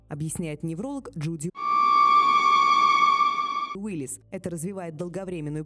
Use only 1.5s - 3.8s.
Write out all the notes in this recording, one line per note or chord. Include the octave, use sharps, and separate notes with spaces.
C#6 D6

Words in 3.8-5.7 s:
Уиллис. Это развивает долговременную